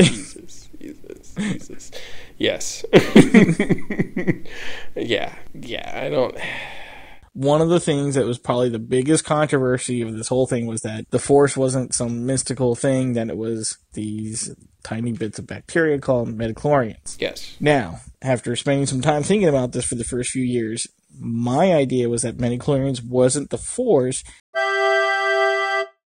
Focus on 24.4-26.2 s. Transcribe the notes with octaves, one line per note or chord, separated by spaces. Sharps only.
G4 E5 G6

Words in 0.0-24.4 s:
Jesus. Jesus. Jesus. Yes. yeah. Yeah. I don't. One of the things that was probably the biggest controversy of this whole thing was that the force wasn't some mystical thing that it was these tiny bits of bacteria called midichlorians Yes. now after spending some time thinking about this for the first few years my idea was that midichlorians wasn't the force